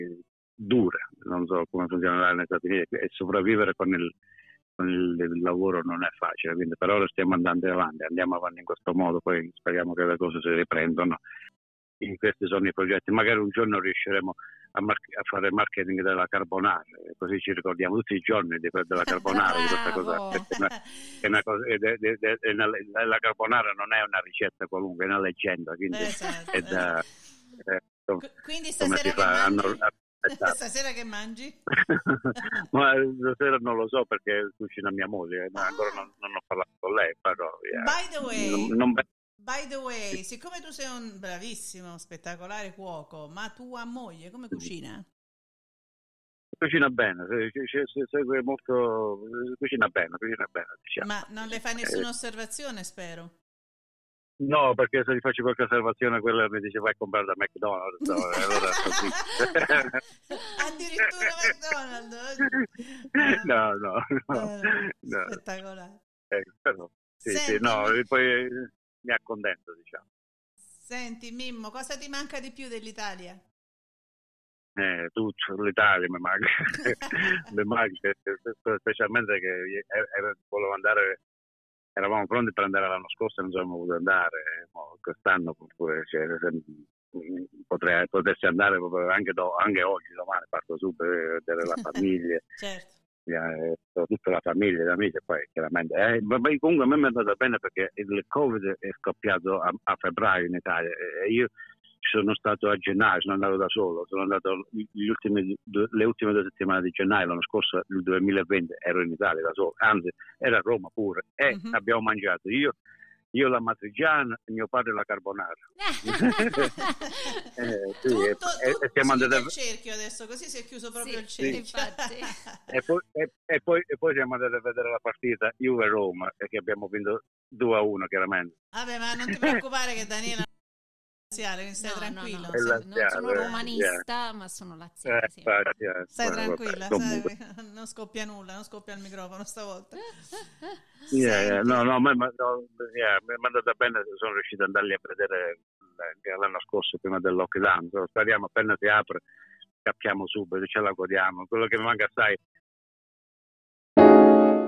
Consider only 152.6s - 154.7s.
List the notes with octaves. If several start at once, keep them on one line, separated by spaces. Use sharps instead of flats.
A3 C#4 D#4 F4 F#4 G#4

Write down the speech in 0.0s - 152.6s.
dure, non so come funzionerà negli Stati Uniti, e sopravvivere con il, con il, lavoro non è facile, quindi per ora stiamo andando avanti, andiamo avanti in questo modo, poi speriamo che le cose si riprendano. In questi sono i progetti, magari un giorno riusciremo a, mar- a, fare marketing della carbonara, così ci ricordiamo tutti i giorni di, della carbonara, di questa cosa. La carbonara non è una ricetta qualunque, è una leggenda. Quindi, esatto, è da, eh, quindi stasera mangi? Hanno, esatto. stasera che mangi? ma stasera non lo so perché cucina mia moglie, ma ah. ancora non, non, ho parlato con lei. Però, yeah. By the way, non, non, By the way, siccome tu sei un bravissimo, spettacolare cuoco, ma tua moglie come cucina? Cucina bene, segue molto, cucina bene, cucina bene. Diciamo. Ma non le fai nessuna osservazione, spero? No, perché se gli faccio qualche osservazione quella mi dice vai a comprare da McDonald's. No, allora Addirittura McDonald's? No, no, no. Eh, no. Spettacolare. Eh, però, sì, Senti, sì, no, poi mi accontento, diciamo. Senti Mimmo, cosa ti manca di più dell'Italia? Eh, tutto, l'Italia mi manca, mi manca specialmente che eh, volevo andare, eravamo pronti per andare l'anno scorso e non siamo potuti andare, quest'anno pure cioè, potrei, potresti andare anche, do, anche, oggi, domani parto subito a vedere la famiglia. certo. Eh, tutta la famiglia, gli amici, poi chiaramente. Eh, ma comunque a me mi è andata bene perché il Covid è scoppiato a, a febbraio in Italia e io sono stato a gennaio, sono andato da solo, sono andato ultimi, le ultime due settimane di gennaio, l'anno scorso, il 2020, ero in Italia da solo, anzi ero a Roma pure e uh-huh. abbiamo mangiato io io la matriciana e mio padre la carbonara. eh, sì, tutto, e, tutto e siamo andati a... cerchio adesso, così si è chiuso proprio sì, il cerchio. e, poi, e, e, poi, e, poi, siamo andati a vedere la partita Juve-Roma, perché abbiamo vinto 2 a 1, chiaramente. Vabbè, ma non ti preoccupare che Daniela laziale, stai no, tranquillo. No, no. non sono romanista, yeah. ma sono laziale. Eh, sì. yeah. Stai tranquilla, stai, non scoppia nulla, non scoppia il microfono stavolta. Yeah, no, no, ma, no, yeah, mi è andata bene, sono riuscito ad andarli a vedere l'anno scorso prima del lockdown. Speriamo appena si apre, capiamo subito, ce la godiamo. Quello che mi manca, sai,